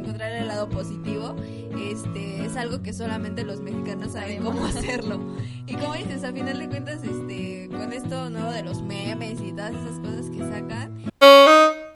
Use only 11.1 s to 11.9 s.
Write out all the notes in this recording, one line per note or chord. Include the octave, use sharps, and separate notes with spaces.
C#4
D#4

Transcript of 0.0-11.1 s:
encontrar el lado positivo, este, es algo que solamente los mexicanos saben cómo hacerlo. Y como dices, a final de cuentas, este, con esto nuevo de los memes y todas esas cosas que sacan,